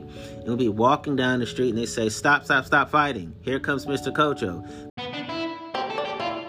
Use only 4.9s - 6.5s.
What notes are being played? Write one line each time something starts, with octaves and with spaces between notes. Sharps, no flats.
B3
D4
E4
C4 G4
A4
D4
G4
E4 F4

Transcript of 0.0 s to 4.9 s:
And would be walking down the street and they say, Stop, stop, stop fighting. Here comes Mr. Kojo.